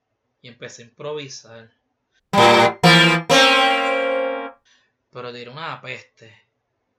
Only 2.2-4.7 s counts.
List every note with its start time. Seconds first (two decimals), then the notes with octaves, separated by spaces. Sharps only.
2.33 A2 G3
2.83 E3 F3 A#3
3.30 A#3 C4 C#4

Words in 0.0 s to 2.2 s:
Y empecé a improvisar.